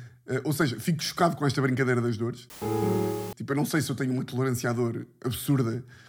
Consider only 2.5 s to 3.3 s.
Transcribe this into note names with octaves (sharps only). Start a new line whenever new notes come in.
A2 G#4
F#3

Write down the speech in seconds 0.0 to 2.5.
Ah, ou seja, fico chocado com esta brincadeira das dores.